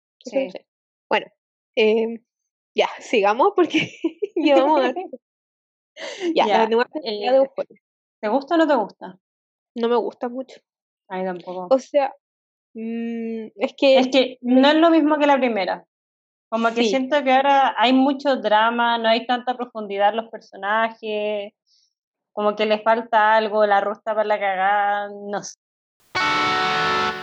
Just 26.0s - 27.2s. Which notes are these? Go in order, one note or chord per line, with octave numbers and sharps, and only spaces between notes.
F#4 A4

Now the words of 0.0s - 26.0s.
Sí. Bueno, eh, ya, sigamos porque llevamos a- ya, Ya, la de eh, Euphoria. ¿Te gusta o no te gusta? No me gusta mucho. A mí tampoco. O sea, mm, es que Es que no es lo mismo que la primera. Como que Sí. siento que ahora hay mucho drama, no hay tanta profundidad en los personajes, como que le falta algo, la rusta para la cagada, no sé.